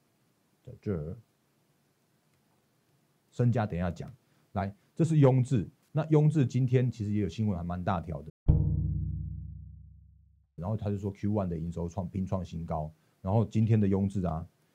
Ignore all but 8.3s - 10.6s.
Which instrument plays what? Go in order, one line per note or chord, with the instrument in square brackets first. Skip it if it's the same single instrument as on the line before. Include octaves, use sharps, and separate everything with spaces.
[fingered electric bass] C#2 G2 D#3